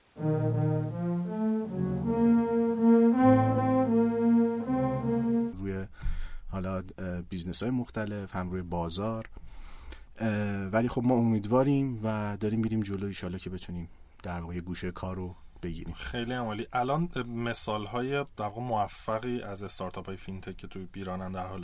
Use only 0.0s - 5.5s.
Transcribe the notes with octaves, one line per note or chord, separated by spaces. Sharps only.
A#1 A#2 D#3
D#3
F3
A3
F1 D#2 C#3 F#3
A#3
A#3
A1 A2 C4
C4
A#3
C#2 C3 C4
A#3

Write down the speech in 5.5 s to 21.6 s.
روی حالا business های مختلف هم روی بازار. ولی خب ما امیدواریم و داریم میریم جلو ایشالا که بتونیم در واقع گوشه کار رو بگیریم. خیلی عالی الان مثال های در واقع موفقی از استارتاپ های فینتک که توی ایرانن در حال